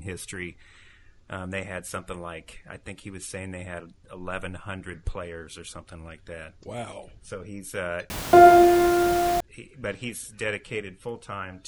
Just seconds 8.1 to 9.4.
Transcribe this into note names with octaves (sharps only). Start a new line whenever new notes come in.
F4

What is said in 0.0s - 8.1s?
history. Um, they had something like I think he was saying they had 1,100 players or something like that. Wow! So he's uh,